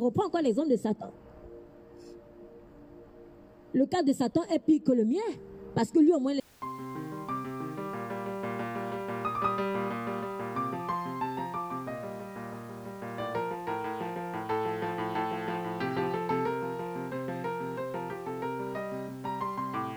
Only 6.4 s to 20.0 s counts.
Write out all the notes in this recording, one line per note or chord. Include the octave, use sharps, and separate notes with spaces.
C3 C6
C3
D#3
G3
C3 D6
C3
D#3
G3
A#2
G3
G3
A#2
A#2
G3
G3
A#2
A#2 D#6
D6
G3 D#6
G3
A#2
A#2
G3
G3
A#2
C3 D6
F3
F3 C6
C3
C3 A5
F3 A#5
F3 D6
C3 D6
A#2 D#5
G3
G3
A#2
A#2
G3
G3
A#2
A2 D5
F3 A#4
F3
A2 A#4
A2
F3
F3
A2
A2 A4
F3
F3
A2
A2 A4
F3
F3
A2
C3 G4
F3 G4
F3 A4
C3 A4
C3 A#4
F3
F3
C3
C3 C5
F3
F3 A#4
C3
C3 C5
F3 A#4
F3 G4
C3 A4
C3 A#4
G3
G3 D#5
C3
C3
G3 A#5
G3 C6
C3 C6
A2 D6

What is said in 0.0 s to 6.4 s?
reprends encore l'exemple de Satan. Le cas de Satan est pire que le mien. Parce que lui, au moins, il